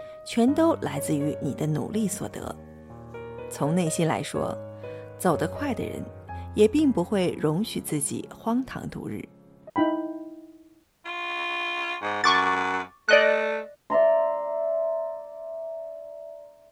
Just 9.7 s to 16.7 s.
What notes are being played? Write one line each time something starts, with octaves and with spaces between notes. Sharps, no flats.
D#4 E4 G5 B5
F4
G#2
F#2 C#6 D6 A6
A3 D5 D#5 F#6
D5 E5 A#5 C6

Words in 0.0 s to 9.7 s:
全都来自于你的努力所得。从内心来说，走得快的人，也并不会容许自己荒唐度日。